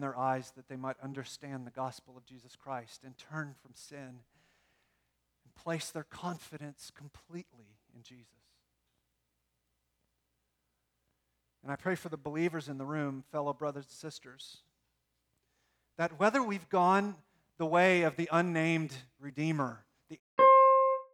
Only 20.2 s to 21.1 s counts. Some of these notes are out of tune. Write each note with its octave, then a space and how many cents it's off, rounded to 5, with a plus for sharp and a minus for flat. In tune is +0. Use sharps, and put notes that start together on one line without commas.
C5 +25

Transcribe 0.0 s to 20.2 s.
their eyes that they might understand the gospel of Jesus Christ and turn from sin and place their confidence completely in Jesus. And I pray for the believers in the room, fellow brothers and sisters, that whether we've gone the way of the unnamed Redeemer, the